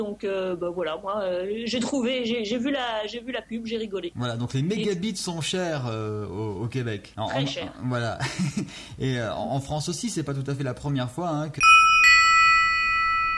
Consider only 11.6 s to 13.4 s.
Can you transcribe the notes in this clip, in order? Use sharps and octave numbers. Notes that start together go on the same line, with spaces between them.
E6 D#7
B6